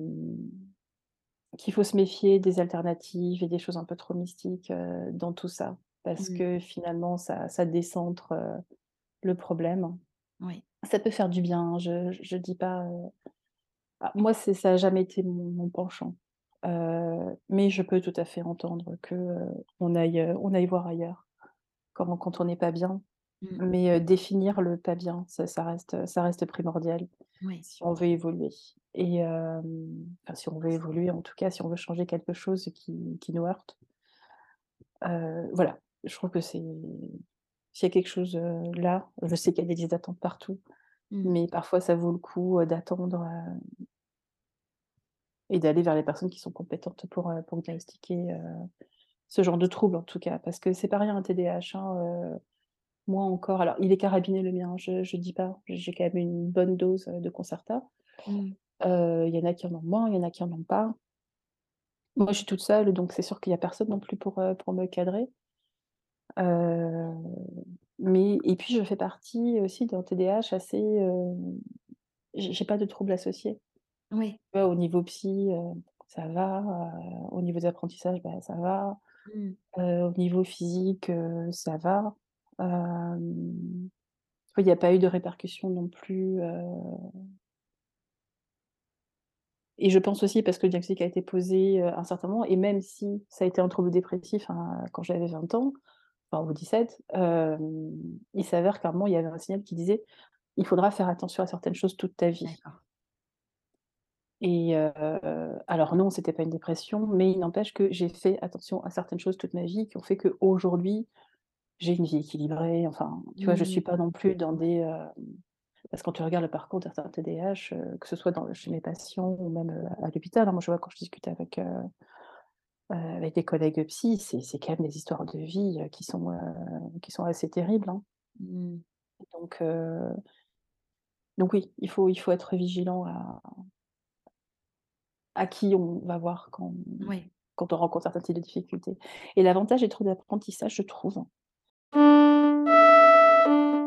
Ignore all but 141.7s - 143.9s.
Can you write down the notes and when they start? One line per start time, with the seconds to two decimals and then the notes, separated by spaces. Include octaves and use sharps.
141.95 D4
142.69 E5
143.47 D4